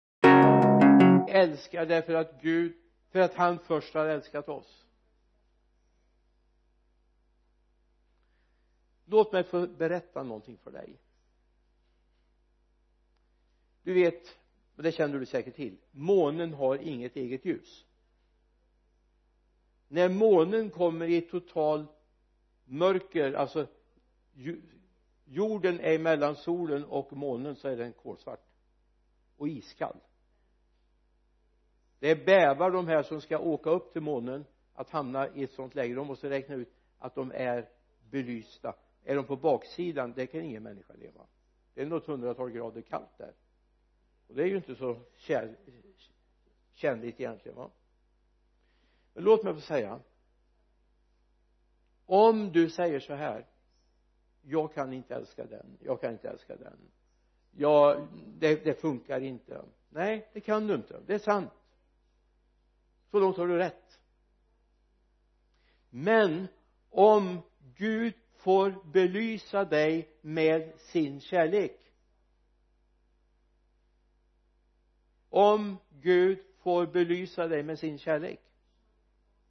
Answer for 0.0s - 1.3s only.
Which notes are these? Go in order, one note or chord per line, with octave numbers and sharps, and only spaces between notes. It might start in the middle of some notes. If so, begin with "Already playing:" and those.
C#3 F#4 A#4
C#2
C#2
C#3
F#3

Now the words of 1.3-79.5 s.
älskar därför att Gud för att han först har älskat oss. Låt mig få berätta någonting för dig. Du vet och det känner du säkert till månen har inget eget ljus. När månen kommer i total mörker alltså jorden är mellan solen och månen så är den kolsvart och iskall det bävar de här som ska åka upp till månen att hamna i ett sådant läge. De måste räkna ut att de är belysta. Är de på baksidan det kan ingen människa leva det är något hundratal grader kallt där. Och det är ju inte så kär, känligt egentligen va? Men låt mig få säga om du säger så här jag kan inte älska den jag kan inte älska den. Ja det, det funkar inte. Nej det kan du inte. Det är sant så långt har du rätt. Men om Gud får belysa dig med sin kärlek om Gud får belysa dig med sin kärlek